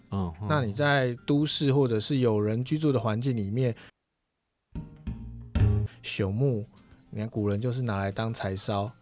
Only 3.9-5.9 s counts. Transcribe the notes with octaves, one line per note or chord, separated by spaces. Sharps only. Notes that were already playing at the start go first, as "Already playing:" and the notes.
D#3
A#1
D#2 G#2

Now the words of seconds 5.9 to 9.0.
朽木，你看古人就是拿来当柴烧。